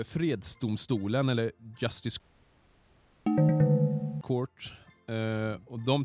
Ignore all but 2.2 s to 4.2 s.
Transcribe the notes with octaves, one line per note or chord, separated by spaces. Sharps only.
A3
D#3
D#3
D3